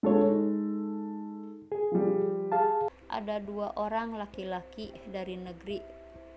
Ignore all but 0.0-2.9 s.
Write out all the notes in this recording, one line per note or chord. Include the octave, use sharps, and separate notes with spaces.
G#3 D4 F4 A4 C#5
D#4
G#4
F3 G3
G#4 F5 A5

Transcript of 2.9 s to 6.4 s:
ada dua orang laki-laki dari negeri